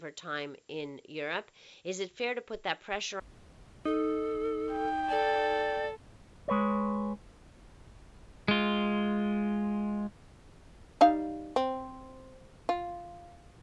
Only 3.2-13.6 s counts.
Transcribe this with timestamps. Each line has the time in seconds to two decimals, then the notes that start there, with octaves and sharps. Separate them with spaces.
3.85 D#4 A4
4.72 G5
5.10 A4 D5
6.48 G#3 B4 C#5
8.48 G#3 F4
11.01 G3 D#4 F5
11.56 C4
12.69 F4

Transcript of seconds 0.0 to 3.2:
her time in Europe. Is it fair to put that pressure